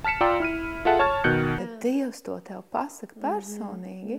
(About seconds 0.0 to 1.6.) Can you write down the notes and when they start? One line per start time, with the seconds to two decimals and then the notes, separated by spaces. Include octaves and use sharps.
0.04 A5 F6 B6 C#7 E7
0.21 F4 D5 G5 A#5 C6 E6
0.40 E4 F6 D#7
0.85 F4 G#4 A4 E5 F#5 A5
0.99 C#5 A5 C#6 F6 G#6 A6
1.24 B2 D#3 F#6 G6 C#7